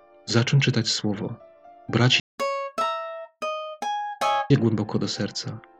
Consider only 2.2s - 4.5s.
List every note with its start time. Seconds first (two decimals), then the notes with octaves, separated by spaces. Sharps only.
2.40 C#5
2.78 E5 A#5
3.42 D#5
3.82 G#5
4.21 C#5 D#5 E5 G#5